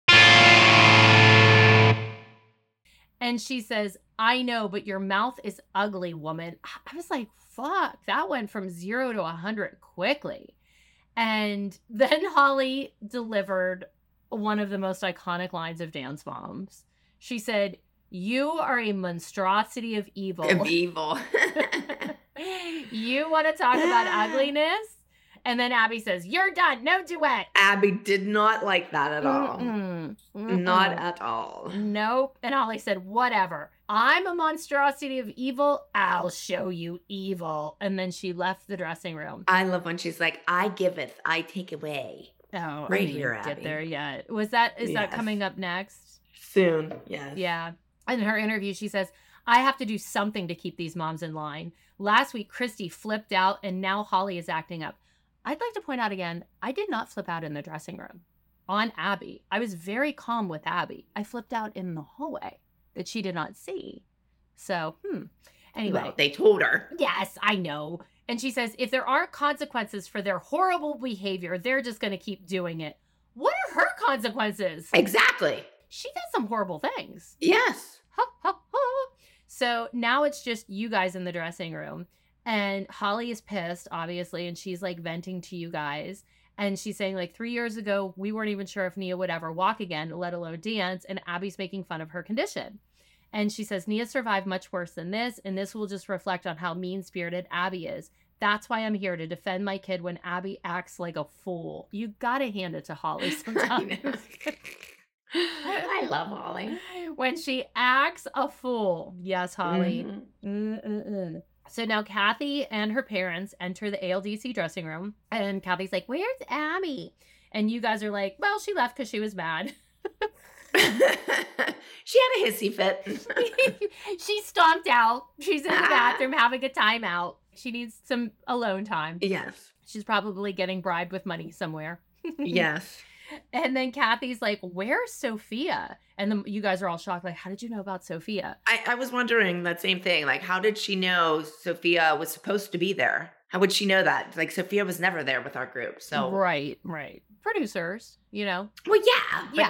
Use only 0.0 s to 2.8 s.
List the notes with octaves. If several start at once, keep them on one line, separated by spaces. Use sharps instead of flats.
A2 F4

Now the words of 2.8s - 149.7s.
And she says, I know, but your mouth is ugly, woman. I was like, fuck, that went from zero to a 100 quickly. And then Holly delivered one of the most iconic lines of Dance Moms. She said, You are a monstrosity of evil. of evil. you want to talk about ugliness? And then Abby says, You're done. No duet. Abby did not like that at all. Mm-mm. Mm-mm. Not at all. Nope. And Holly said, Whatever. I'm a monstrosity of evil. I'll show you evil. And then she left the dressing room. I love when she's like, I giveth, I take away. Oh, I Right didn't here, get Abby. there yet. Was that, is that coming up next? Soon. Yes. Yeah. In her interview, she says, I have to do something to keep these moms in line. Last week, Christi flipped out, and now Holly is acting up. I'd like to point out again, I did not flip out in the dressing room on Abby. I was very calm with Abby. I flipped out in the hallway that she did not see. So, hmm. Anyway. Well, they told her. Yes, I know. And she says, if there aren't consequences for their horrible behavior, they're just going to keep doing it. What are her consequences? Exactly. She does some horrible things. Yes. Ha, ha, ha. So now it's just you guys in the dressing room. And Holly is pissed, obviously, and she's like venting to you guys. And she's saying, like, three years ago, we weren't even sure if Nia would ever walk again, let alone dance. And Abby's making fun of her condition. And she says, Nia survived much worse than this. And this will just reflect on how mean spirited Abby is. That's why I'm here to defend my kid when Abby acts like a fool. You gotta hand it to Holly sometimes. I love Holly. when she acts a fool. Yes, Holly. Mhm. Mm-mm-mm. So now Cathy and her parents enter the ALDC dressing room, and Cathy's like, Where's Abby? And you guys are like, Well, she left because she was mad. she had a hissy fit. she stomped out. She's in the bathroom having a timeout. She needs some alone time. yes. She's probably getting bribed with money somewhere. Yes. And then Cathy's like, Where's Sophia? And then you guys are all shocked, like, How did you know about Sophia? I, I was wondering that same thing. Like, how did she know Sophia was supposed to be there? How would she know that? Like, Sophia was never there with our group. So, Right, right. Producers, you know, well, yeah. But, Yeah.